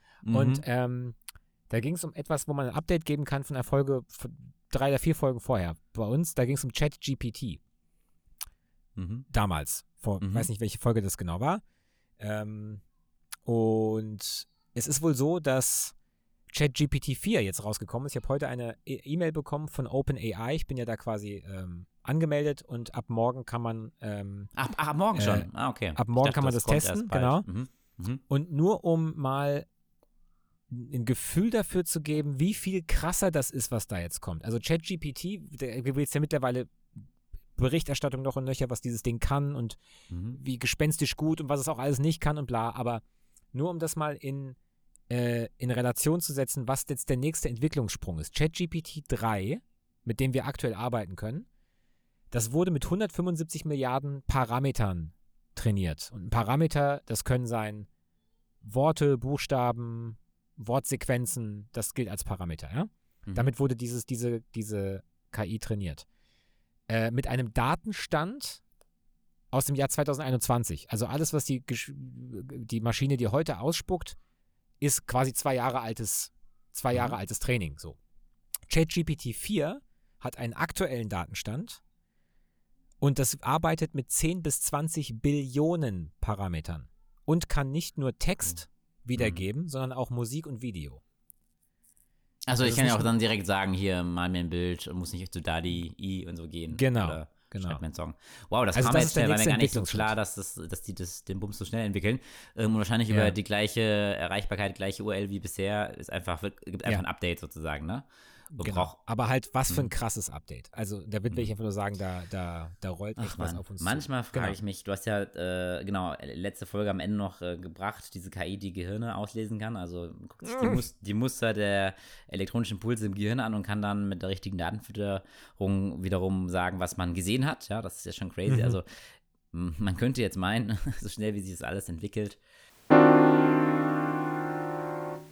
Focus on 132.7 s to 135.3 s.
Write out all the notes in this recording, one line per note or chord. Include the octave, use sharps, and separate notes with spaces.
D#3 C4 D4 F4 F#4 D5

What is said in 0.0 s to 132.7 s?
Mhm. Und ähm, da ging es um etwas, wo man ein Update geben kann von einer Folge, von drei oder vier Folgen vorher. Bei uns, da ging es um ChatGPT. Mhm. Damals. Vor, Mhm. weiß nicht, welche Folge das genau war. Ähm, und es ist wohl so, dass ChatGPT 4 jetzt rausgekommen ist. Ich habe heute eine E- E-Mail bekommen von OpenAI. Ich bin ja da quasi ähm, angemeldet und ab morgen kann man ähm, Ach, ach, ab morgen Äh, schon. Ah, okay. ab morgen Ich kann man das kommt testen, genau. Mhm. Mhm. Und nur um mal ein Gefühl dafür zu geben, wie viel krasser das ist, was da jetzt kommt. Also ChatGPT, da gibt ja mittlerweile Berichterstattung noch und nöcher, was dieses Ding kann und Mhm. wie gespenstisch gut und was es auch alles nicht kann und bla. Aber nur um das mal in, äh, in Relation zu setzen, was jetzt der nächste Entwicklungssprung ist. ChatGPT 3, mit dem wir aktuell arbeiten können, das wurde mit 175 Milliarden Parametern trainiert. Und ein Parameter, das können sein Worte, Buchstaben, Wortsequenzen, das gilt als Parameter, ja? Mhm. Damit wurde dieses, diese, diese KI trainiert. Äh, mit einem Datenstand aus dem Jahr 2021. Also alles, was die, die Maschine dir heute ausspuckt, ist quasi zwei Jahre altes, zwei Jahre Mhm. altes Training. So. ChatGPT 4 hat einen aktuellen Datenstand und das arbeitet mit 10 bis 20 Billionen Parametern und kann nicht nur Text wiedergeben, sondern auch Musik und Video. Also das ich kann ja auch dann direkt sagen, hier, mal mir ein Bild und muss nicht zu Dadi, I und so gehen. Genau, Oder genau. schreib mir einen Song. Wow, das Also kam das jetzt schnell, war mir gar nicht so klar, dass, das, dass die das, den Bums so schnell entwickeln. Ähm, und wahrscheinlich Ja. über die gleiche Erreichbarkeit, gleiche URL wie bisher, ist einfach, gibt einfach Ja. ein Update sozusagen, ne? Genau. Aber halt, was für ein krasses Update. Also, da will ich einfach nur sagen, da, da, da rollt echt Ach was auf uns manchmal zu. frage Genau. ich mich, du hast ja, äh, genau, letzte Folge am Ende noch äh, gebracht, diese KI, die Gehirne auslesen kann. Also guckt sich die, Mus die Muster der elektronischen Impulse im Gehirn an und kann dann mit der richtigen Datenfütterung wiederum sagen, was man gesehen hat. Ja, das ist ja schon crazy. Mhm. Also man könnte jetzt meinen, so schnell wie sich das alles entwickelt,